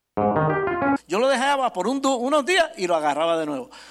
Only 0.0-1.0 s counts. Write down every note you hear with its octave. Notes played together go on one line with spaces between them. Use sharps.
G#2
D#3
G4
F4
C#4